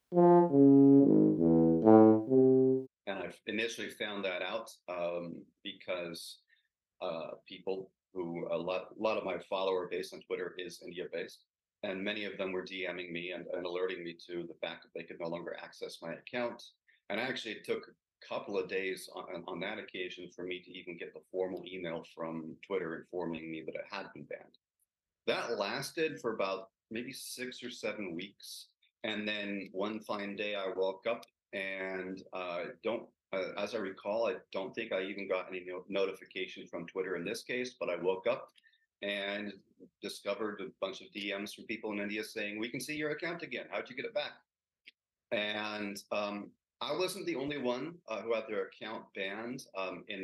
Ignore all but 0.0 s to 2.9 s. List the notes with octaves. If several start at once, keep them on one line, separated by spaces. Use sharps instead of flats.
F3
C#3
G#1
E2
A2
C3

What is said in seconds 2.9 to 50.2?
and I initially found that out um, because uh, people who a lot, a lot of my follower base on Twitter is India based. And many of them were DMing me and, and alerting me to the fact that they could no longer access my account. And actually, it took a couple of days on, on that occasion for me to even get the formal email from Twitter informing me that it had been banned. That lasted for about maybe six or seven weeks. And then one fine day, I woke up and uh, don't uh, as I recall, I don't think I even got any no- notification from Twitter in this case, but I woke up and discovered a bunch of DMs from people in India saying, "We can see your account again. How'd you get it back?" And um, I wasn't the only one uh, who had their account banned um, in